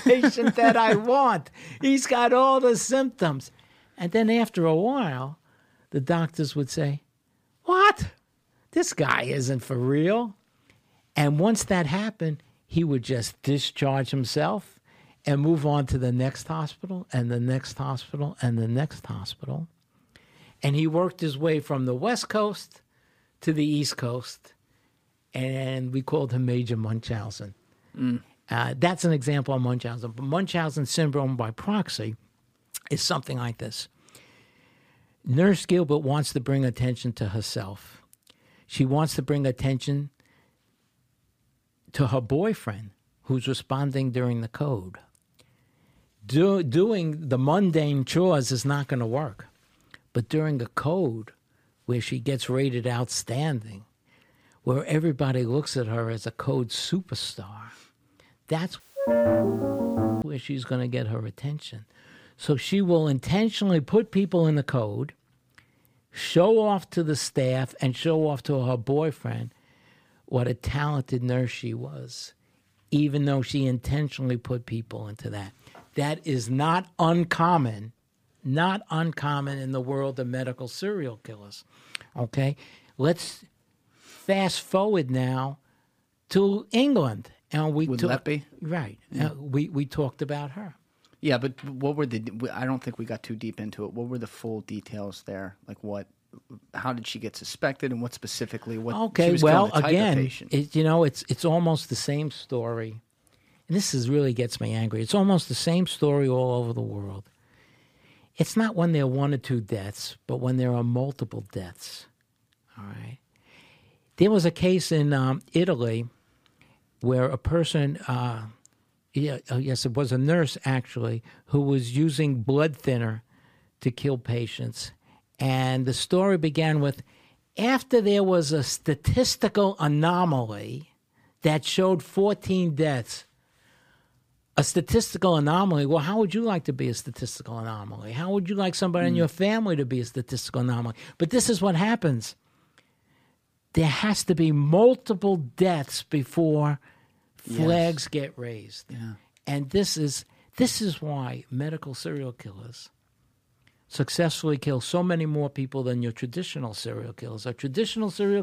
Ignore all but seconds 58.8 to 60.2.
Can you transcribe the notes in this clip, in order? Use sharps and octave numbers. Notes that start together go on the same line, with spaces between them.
C#5
A#3 D5
A2
G3
C#4
A#3
A2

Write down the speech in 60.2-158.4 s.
where she's going to get her attention. So she will intentionally put people in the code, show off to the staff, and show off to her boyfriend what a talented nurse she was, even though she intentionally put people into that. That is not uncommon, not uncommon in the world of medical serial killers. Okay? Let's fast forward now to England. And we With? Right. Uh, we, we talked about her. Yeah, but what were the? I don't think we got too deep into it. What were the full details there? Like what? How did she get suspected, and what specifically? What? she Okay, was well, the type of again, it, you know, it's it's almost the same story, and this is really gets me angry. It's almost the same story all over the world. It's not when there are one or two deaths, but when there are multiple deaths. All right. There was a case in um, Italy where a person, uh, yeah, uh, yes, it was a nurse actually, who was using blood thinner to kill patients. And the story began with after there was a statistical anomaly that showed 14 deaths. A statistical anomaly. Well, how would you like to be a statistical anomaly? How would you like somebody in hmm. your family to be a statistical anomaly? But this is what happens there has to be multiple deaths before Flags get raised. Yeah. And this is this is why medical serial killers successfully kill so many more people than your traditional serial killers. A traditional serial